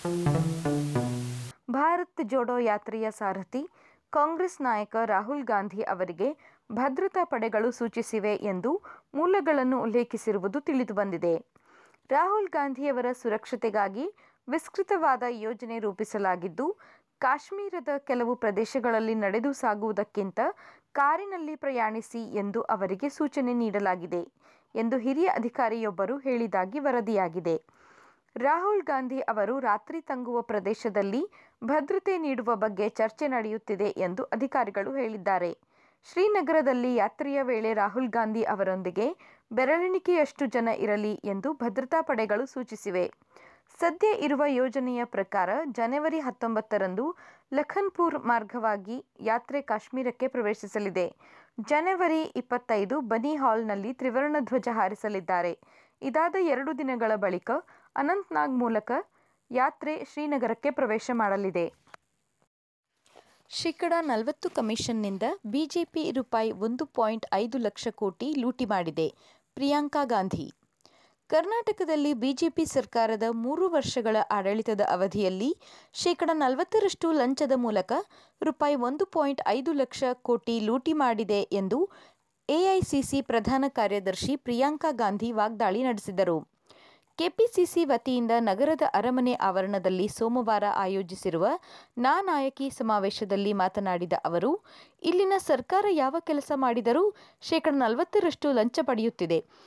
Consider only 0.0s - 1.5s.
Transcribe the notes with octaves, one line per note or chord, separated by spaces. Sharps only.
F3
D3
E3
D3
B2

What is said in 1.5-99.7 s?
ಭಾರತ್ ಜೋಡೋ ಯಾತ್ರೆಯ ಸಾರಥಿ ಕಾಂಗ್ರೆಸ್ ನಾಯಕ ರಾಹುಲ್ ಗಾಂಧಿ ಅವರಿಗೆ ಭದ್ರತಾ ಪಡೆಗಳು ಸೂಚಿಸಿವೆ ಎಂದು ಮೂಲಗಳನ್ನು ಉಲ್ಲೇಖಿಸಿರುವುದು ತಿಳಿದುಬಂದಿದೆ. ರಾಹುಲ್ ಗಾಂಧಿಯವರ ಸುರಕ್ಷತೆಗಾಗಿ ವಿಸ್ತೃತವಾದ ಯೋಜನೆ ರೂಪಿಸಲಾಗಿದ್ದು, ಕಾಶ್ಮೀರದ ಕೆಲವು ಪ್ರದೇಶಗಳಲ್ಲಿ ನಡೆದು ಸಾಗುವುದಕ್ಕಿಂತ ಕಾರಿನಲ್ಲಿ ಪ್ರಯಾಣಿಸಿ ಎಂದು ಅವರಿಗೆ ಸೂಚನೆ ನೀಡಲಾಗಿದೆ ಎಂದು ಹಿರಿಯ ಅಧಿಕಾರಿಯೊಬ್ಬರು ಹೇಳಿದಾಗಿ ವರದಿಯಾಗಿದೆ. ರಾಹುಲ್ ಗಾಂಧಿ ಅವರು ರಾತ್ರಿ ತಂಗುವ ಪ್ರದೇಶದಲ್ಲಿ ಭದ್ರತೆ ನೀಡುವ ಬಗ್ಗೆ ಚರ್ಚೆ ನಡೆಯುತ್ತಿದೆ ಎಂದು ಅಧಿಕಾರಿಗಳು ಹೇಳಿದ್ದಾರೆ. ಶ್ರೀನಗರದಲ್ಲಿ ಯಾತ್ರೆಯ ವೇಳೆ ರಾಹುಲ್ ಗಾಂಧಿ ಅವರೊಂದಿಗೆ ಬೆರಳೆಣಿಕೆಯಷ್ಟು ಜನ ಇರಲಿ ಎಂದು ಭದ್ರತಾ ಪಡೆಗಳು ಸೂಚಿಸಿವೆ. ಸದ್ಯ ಇರುವ ಯೋಜನೆಯ ಪ್ರಕಾರ ಜನವರಿ ಹತ್ತೊಂಬತ್ತರಂದು ಲಖನ್ಪುರ್ ಮಾರ್ಗವಾಗಿ ಯಾತ್ರೆ ಕಾಶ್ಮೀರಕ್ಕೆ ಪ್ರವೇಶಿಸಲಿದೆ. ಜನವರಿ ಇಪ್ಪತ್ತೈದು ಬನಿ ಹಾಲ್ನಲ್ಲಿ ತ್ರಿವರ್ಣ ಧ್ವಜ ಹಾರಿಸಲಿದ್ದಾರೆ. ಇದಾದ ಎರಡು ದಿನಗಳ ಬಳಿಕ ಅನಂತ್ನಾಗ್ ಮೂಲಕ ಯಾತ್ರೆ ಶ್ರೀನಗರಕ್ಕೆ ಪ್ರವೇಶ ಮಾಡಲಿದೆ. ಶೇಕಡ ನಲವತ್ತು ಕಮಿಷನ್ನಿಂದ ಬಿಜೆಪಿ ರೂಪಾಯಿ ಒಂದು ಪಾಯಿಂಟ್ ಐದು ಲಕ್ಷ ಕೋಟಿ ಲೂಟಿ ಮಾಡಿದೆ. ಪ್ರಿಯಾಂಕಾ ಗಾಂಧಿ. ಕರ್ನಾಟಕದಲ್ಲಿ ಬಿಜೆಪಿ ಸರ್ಕಾರದ ಮೂರು ವರ್ಷಗಳ ಆಡಳಿತದ ಅವಧಿಯಲ್ಲಿ ಶೇಕಡ ನಲವತ್ತರಷ್ಟು ಲಂಚದ ಮೂಲಕ ರೂಪಾಯಿ ಒಂದು ಪಾಯಿಂಟ್ ಐದು ಲಕ್ಷ ಕೋಟಿ ಲೂಟಿ ಮಾಡಿದೆ ಎಂದು ಎಐಸಿಸಿ ಪ್ರಧಾನ ಕಾರ್ಯದರ್ಶಿ ಪ್ರಿಯಾಂಕಾ ಗಾಂಧಿ ವಾಗ್ದಾಳಿ ನಡೆಸಿದರು. ಕೆಪಿಸಿಸಿ ವತಿಯಿಂದ ನಗರದ ಅರಮನೆ ಆವರಣದಲ್ಲಿ ಸೋಮವಾರ ಆಯೋಜಿಸಿರುವ ನಾ ನಾಯಕಿ ಸಮಾವೇಶದಲ್ಲಿ ಮಾತನಾಡಿದ ಅವರು, ಇಲ್ಲಿನ ಸರ್ಕಾರ ಯಾವ ಕೆಲಸ ಮಾಡಿದರೂ ಶೇಕಡ ನಲವತ್ತರಷ್ಟು ಲಂಚ ಪಡೆಯುತ್ತಿದೆ.